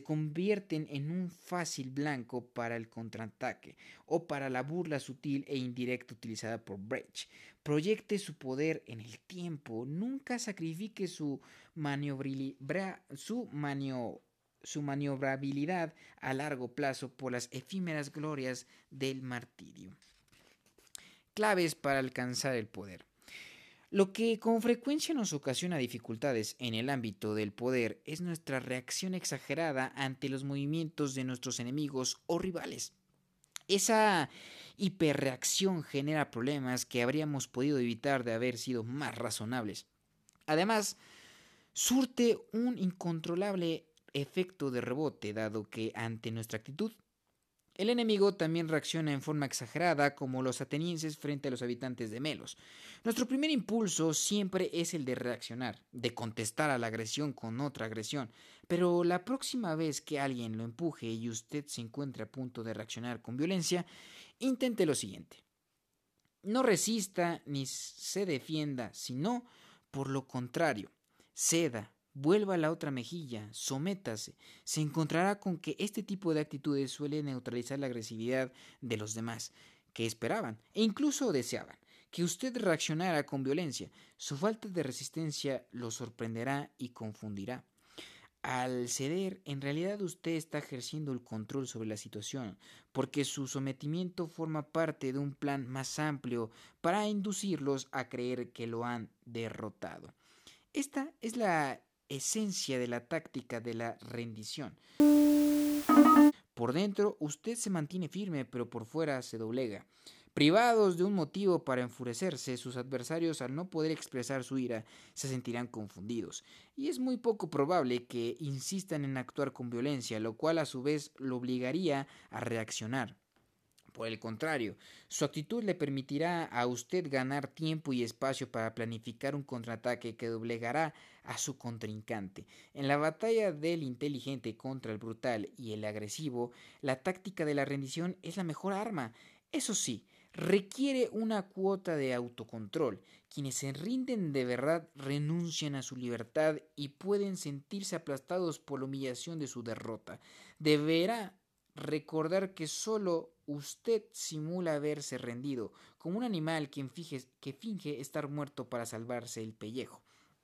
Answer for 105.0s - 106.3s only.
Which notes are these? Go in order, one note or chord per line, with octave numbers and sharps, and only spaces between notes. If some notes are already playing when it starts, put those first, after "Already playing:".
Already playing: D4
D#4
D4
D#4
D4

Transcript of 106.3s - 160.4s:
Por dentro usted se mantiene firme, pero por fuera se doblega. Privados de un motivo para enfurecerse, sus adversarios al no poder expresar su ira se sentirán confundidos, y es muy poco probable que insistan en actuar con violencia, lo cual a su vez lo obligaría a reaccionar. Por el contrario, su actitud le permitirá a usted ganar tiempo y espacio para planificar un contraataque que doblegará a su contrincante. En la batalla del inteligente contra el brutal y el agresivo, la táctica de la rendición es la mejor arma. Eso sí, requiere una cuota de autocontrol. Quienes se rinden de verdad renuncian a su libertad y pueden sentirse aplastados por la humillación de su derrota. Deberá recordar que solo usted simula haberse rendido, como un animal que finge estar muerto para salvarse el pellejo.